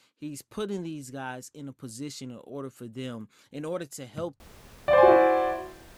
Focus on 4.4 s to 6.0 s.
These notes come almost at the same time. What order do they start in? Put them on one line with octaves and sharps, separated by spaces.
D5 C5 G#5 F#4 E4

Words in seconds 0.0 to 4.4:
He's putting these guys in a position in order for them, in order to help